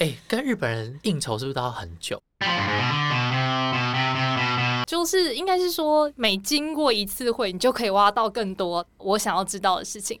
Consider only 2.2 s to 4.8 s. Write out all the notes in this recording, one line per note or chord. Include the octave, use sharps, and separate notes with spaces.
G3
F3
G2
G#2
B2
D3
B2
C3
B2
C3
C3
B2
B2